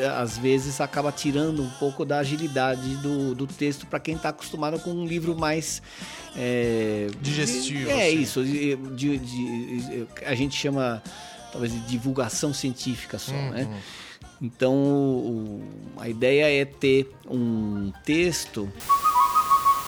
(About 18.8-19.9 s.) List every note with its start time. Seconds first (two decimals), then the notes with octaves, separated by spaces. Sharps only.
18.89 C#6
19.05 D#6
19.15 B5
19.20 C#6
19.35 D#6
19.50 C#6
19.65 C#6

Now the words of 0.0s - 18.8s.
às vezes, acaba tirando um pouco da agilidade do, do texto para quem está acostumado com um livro mais. é, Digestivo, É assim. isso. De, de- de- a gente chama, talvez, de divulgação científica só, Uhum. né? Então, o- a ideia é ter um texto